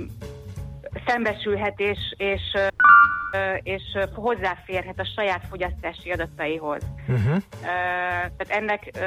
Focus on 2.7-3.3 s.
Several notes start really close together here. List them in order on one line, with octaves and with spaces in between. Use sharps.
F#6 D6 F6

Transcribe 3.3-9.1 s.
és hozzáférhet a saját fogyasztási adataihoz. Uh-huh. Tehát ennek